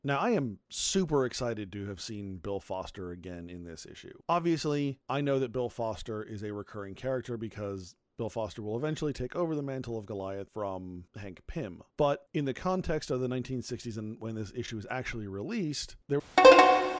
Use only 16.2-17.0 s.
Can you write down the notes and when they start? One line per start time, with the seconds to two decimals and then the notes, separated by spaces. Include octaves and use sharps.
16.38 F#4
16.45 C5
16.52 F4
16.59 F#4